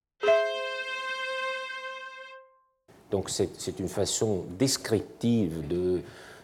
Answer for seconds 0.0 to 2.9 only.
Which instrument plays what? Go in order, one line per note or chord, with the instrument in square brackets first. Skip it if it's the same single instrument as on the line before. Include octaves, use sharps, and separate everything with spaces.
[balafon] G#4 E5 [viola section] C5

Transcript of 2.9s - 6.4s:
donc c'est une façon descriptive